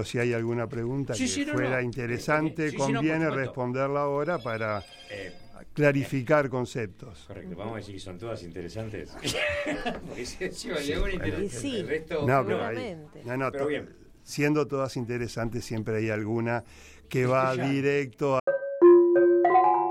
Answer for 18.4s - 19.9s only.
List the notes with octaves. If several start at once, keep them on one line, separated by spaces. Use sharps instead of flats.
C#5
F4
C#5
F5
F#4 F#5
G#5
A#5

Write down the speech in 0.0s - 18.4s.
si hay alguna pregunta que fuera interesante, conviene responderla ahora para eh, clarificar conceptos. Correcto, vamos a decir que son todas interesantes. Porque si, si una interesante, sí, el resto no, pero, no, pero bien. Siendo todas interesantes, siempre hay alguna que va directo